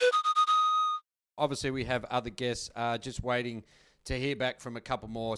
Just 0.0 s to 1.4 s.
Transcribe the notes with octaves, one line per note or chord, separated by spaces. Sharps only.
B4
D#6
D#6
D#6
D#6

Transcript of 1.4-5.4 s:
Obviously, we have other guests uh, just waiting to hear back from a couple more.